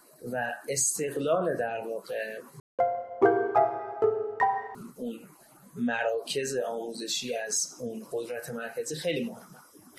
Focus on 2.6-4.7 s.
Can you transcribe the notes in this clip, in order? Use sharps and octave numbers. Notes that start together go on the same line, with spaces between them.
C5 F5
E4 G4 G#4 A#4 F5 G6
E5 F5 G#5 D#6
G#4 A4
G5 B5 A#6